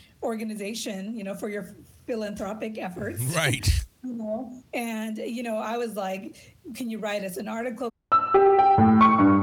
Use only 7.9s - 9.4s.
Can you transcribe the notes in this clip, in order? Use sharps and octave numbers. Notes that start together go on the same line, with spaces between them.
E6
G4
G5
A2
C#6
G2